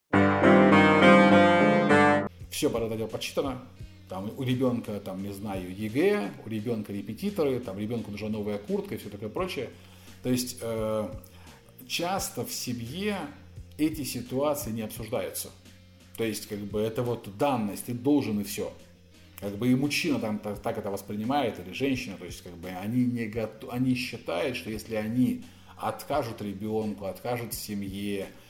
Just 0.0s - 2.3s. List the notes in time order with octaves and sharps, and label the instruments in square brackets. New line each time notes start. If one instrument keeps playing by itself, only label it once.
[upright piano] G2 [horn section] D3
[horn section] C3 [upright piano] D#3 G3 C4 F4
[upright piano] G2 [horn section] D#3
[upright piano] D#3 G3 C4 F4 [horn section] F3
[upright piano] G2 [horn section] F3
[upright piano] D3 G#3
[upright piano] G2 [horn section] D3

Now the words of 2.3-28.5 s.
Все это дело подсчитано. Там у ребенка, там, не знаю, ЕГЭ, у ребенка репетиторы, там ребенку нужна новая куртка и все такое прочее. То есть э, часто в семье эти ситуации не обсуждаются. То есть, как бы, это вот данность, ты должен и все. Как бы и мужчина там так, это воспринимает, или женщина, то есть, как бы, они, не готов, они считают, что если они откажут ребенку, откажут семье,